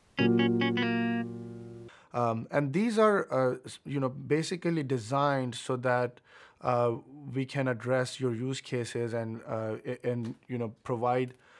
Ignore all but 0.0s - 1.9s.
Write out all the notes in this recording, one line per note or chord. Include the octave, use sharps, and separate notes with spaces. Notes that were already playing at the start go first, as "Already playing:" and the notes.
A#2 F#3 A#3 C#4
C#4
C#4
B3
A#3